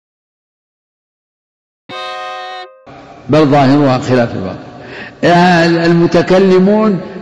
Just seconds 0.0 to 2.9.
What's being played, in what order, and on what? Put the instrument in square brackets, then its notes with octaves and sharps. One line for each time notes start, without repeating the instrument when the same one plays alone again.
[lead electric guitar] F#4 [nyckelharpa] C5 D#5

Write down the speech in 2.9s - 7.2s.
بل ظاهرها خلاف الواقع المتكلمون